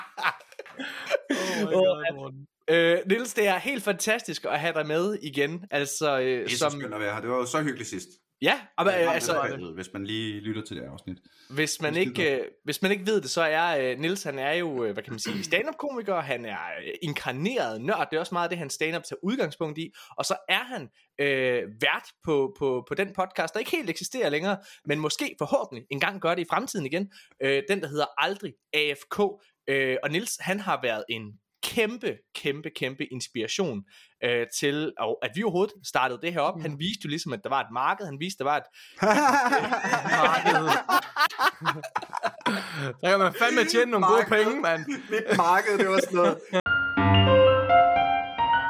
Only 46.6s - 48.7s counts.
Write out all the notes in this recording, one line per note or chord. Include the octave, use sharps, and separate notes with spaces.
F6
G2
F7
C5
E6
F5
G5
A#5
F#6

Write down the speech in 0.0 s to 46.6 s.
Og, øh, Niels, det er helt fantastisk at have dig med igen. Altså, øh, Det er så som, skønt at være her. Det var jo så hyggeligt sidst. ja, men, øh, Altså, altså, hvis man lige lytter til det afsnit. Hvis man, ikke, øh, hvis man ikke ved det, så er øh, Nils han er jo, øh, hvad kan man sige, stand-up-komiker, han er øh, inkarneret nørd, det er også meget det, han stand-up tager udgangspunkt i, og så er han øh, vært på, på, på den podcast, der ikke helt eksisterer længere, men måske forhåbentlig en gang gør det i fremtiden igen, øh, den der hedder Aldrig AFK, øh, og Nils han har været en kæmpe, kæmpe, kæmpe inspiration øh, til, og at vi overhovedet startede det her op. Han viste jo ligesom, at der var et marked, han viste, at der var et markedet. Der kan man fandme tjene nogle gode Markedet. penge, mand. Mit marked, det var sådan noget